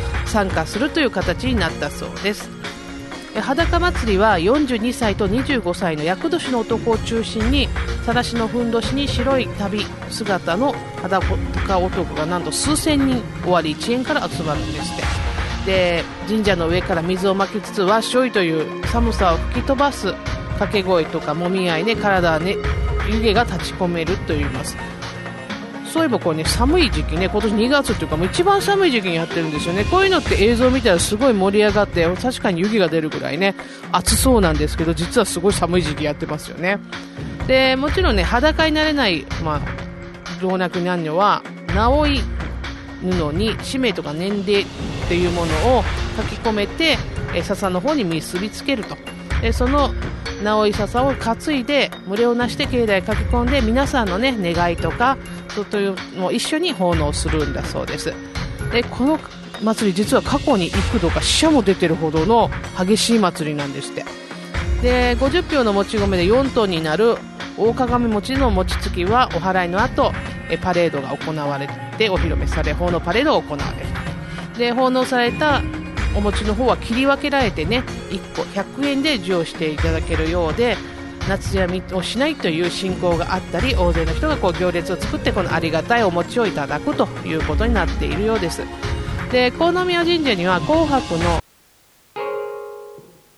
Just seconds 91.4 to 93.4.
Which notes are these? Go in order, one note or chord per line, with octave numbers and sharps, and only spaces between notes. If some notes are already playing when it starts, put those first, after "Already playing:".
G#4 A#4 C5 C#5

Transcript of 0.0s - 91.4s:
参加するという形になったそうです。裸祭りは42歳と25歳の厄年の男を中心に 晒しのふんどしに白い旅姿の裸男がなんと数千人終わり1円から集まるんですって。で神社の上から水をまきつつわっしょいという寒さを吹き飛ばす掛け声とかもみ合いで、ね、体ね湯気が立ち込めると言います。そういえばこれね寒い時期ね今年2月っていうかもう一番寒い時期にやってるんですよね。こういうのって映像を見たらすごい盛り上がって確かに湯気が出るぐらいね暑そうなんですけど実はすごい寒い時期やってますよね。でもちろんね裸になれない、まあ、老若男女は直い布に氏名とか年齢っていうものを書き込めて笹の方に結びつけると。えその直い笹を担いで群れをなして境内書き込んで皆さんのね願いとかというのを一緒に奉納するんだそうです。でこの祭り実は過去に幾度か死者も出てるほどの激しい祭りなんですって。で50票のもち米で4トンになる 大鏡餅の餅つきはお祓いの後えパレードが行われてお披露目され奉納パレードが行われる。で奉納された お餅の方は切り分けられてね1個100円で授与していただけるようで 夏休みをしないという信仰があったり大勢の人がこう行列を作ってこのありがたいお餅をいただくということになっているようです。で河宮神社には紅白の